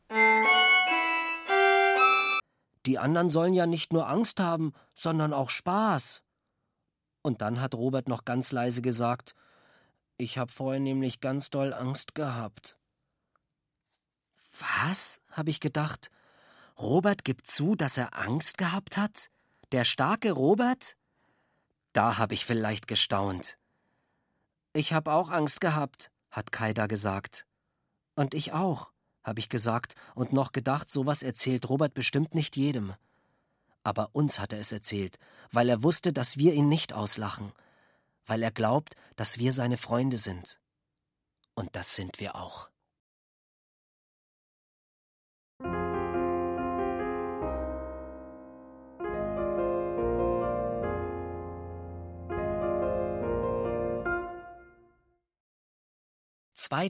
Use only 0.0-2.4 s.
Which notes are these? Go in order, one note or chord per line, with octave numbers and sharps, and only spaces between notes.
A3 C7
F#5 C#6
E4 E7
G4 F5
D6 E6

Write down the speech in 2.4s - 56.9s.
Die anderen sollen ja nicht nur Angst haben, sondern auch Spaß. Und dann hat Robert noch ganz leise gesagt, ich hab vorhin nämlich ganz doll Angst gehabt. Was? habe ich gedacht. Robert gibt zu, dass er Angst gehabt hat? Der starke Robert? Da habe ich vielleicht gestaunt. Ich hab auch Angst gehabt, hat Kaida gesagt. Und ich auch, habe ich gesagt und noch gedacht, sowas erzählt Robert bestimmt nicht jedem. Aber uns hat er es erzählt, weil er wusste, dass wir ihn nicht auslachen, weil er glaubt, dass wir seine Freunde sind. Und das sind wir auch. Zwei